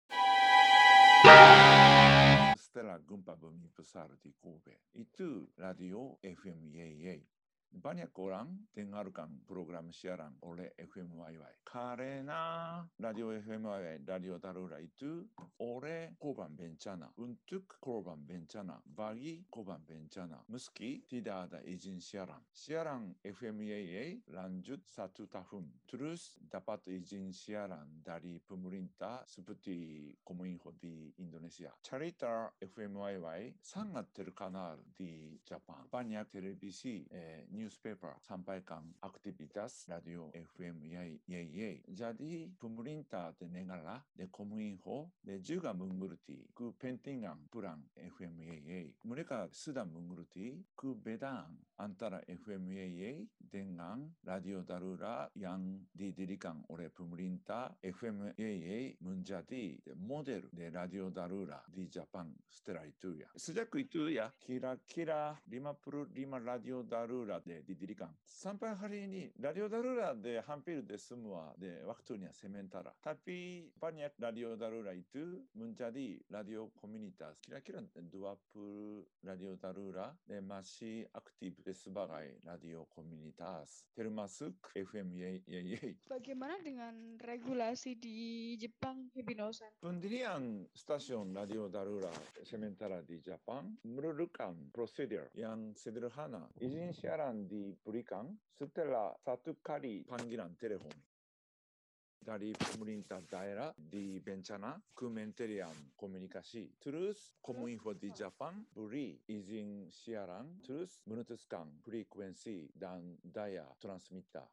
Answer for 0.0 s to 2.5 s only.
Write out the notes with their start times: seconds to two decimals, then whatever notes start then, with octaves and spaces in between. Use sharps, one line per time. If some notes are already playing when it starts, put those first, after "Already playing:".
0.14 G5 G#5 B5
1.24 C#2 G4 A#4 D#5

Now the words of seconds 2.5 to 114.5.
setelah gempa bumi besar di Kobe. 라디오 FM 예예 バニャコラン、テンガルカン、プログラムシアラン、オレ FMYY。カレーな、ラディオ FMYY、ラディオダルライトゥ、レ、コバンベンチャナ、ウントゥク、コロバンベンチャナ、バギ、コバンベンチャナ、ムスキ、ティダーダ、イジンシアラン、シアラン FMAA、ランジュ、サトゥタフン、トゥルス、ダパトイジンシアラン、ダリ、プムリンタ、スプティ、コムインホディ、インドネシア、チャリタ FMYY、サンガテルカナール、ディ、ジャパン、バニャテレビシ、えーニュースペーパー参拝館アクティビタスラディオ FM やいやいやいジャディプムリンターでネガラでコムインホでジュガムングルティクペンティンガンプラン FM やいやいムレカスダムングルティクベダンアンタラ FM やいやいデンガンラディオダルーラヤンディディリカンオレプムリンタ FM やいやいムンジャディでモデルでラディオダルーラディジャパンステライトゥーヤ。スジャクイトゥーヤキラキラリマプルリマラディオダルーラでディディリカン。サンパンハリにラディオダルラでハンピルでスムワでワクトゥニアセメンタラ。タピパニアラディオダルライトゥムンチャディラディオコミュニタスキラキラドゥアプルラディオダルラでマシアクティブデスバガイラディオコミュニタステルマスク FM イェイイェイイェイ。Bagaimana dengan regulasi di Jepang Hebinosan? Pendirian stasiun Radio Darura Sementara di Jepang merupakan prosedur yang sederhana. Izin siaran Grandi Brican, Stella Satukari Pangiran Telefoni. Dari pemerintah daerah di bencana Kementerian Komunikasi. Terus Kominfo di Jepang beri izin siaran, terus memutuskan frekuensi dan daya transmitter.